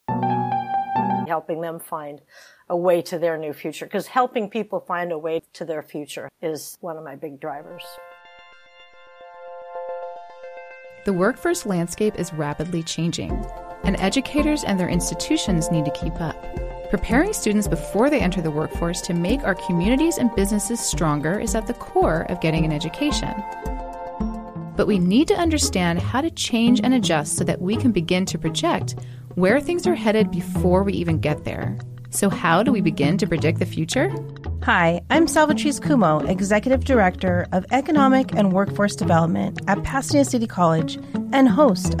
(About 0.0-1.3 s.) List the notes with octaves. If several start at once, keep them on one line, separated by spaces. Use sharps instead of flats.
B2 F#3 A#3 A5
G5
G#5
G5
G5
B2 G3 A#3 A5
G#5
G5